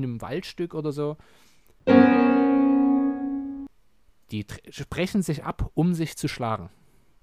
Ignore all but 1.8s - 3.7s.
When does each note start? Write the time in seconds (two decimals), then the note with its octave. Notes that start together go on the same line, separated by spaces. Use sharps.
1.87 B3 C#4 A#4 C5